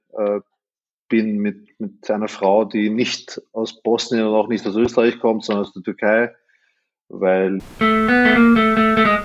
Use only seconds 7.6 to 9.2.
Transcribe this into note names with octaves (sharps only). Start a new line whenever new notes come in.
A3
B3
A3
A#3
A3
A3
A3
G#3